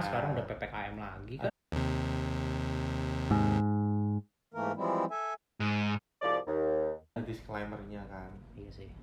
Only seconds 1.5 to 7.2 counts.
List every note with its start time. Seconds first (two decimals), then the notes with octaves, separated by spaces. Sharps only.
1.72 D#2 C3
3.31 G#2
4.54 G#2 E3 A3 A#3 A#4
4.76 E3 F3 G3 G#3 C4 E4
5.11 A4 E5 G#5
5.60 G#2
6.22 C2 G#2 F3 D5
6.46 D#2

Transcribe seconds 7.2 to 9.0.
ada disclaimernya kan Iya sih.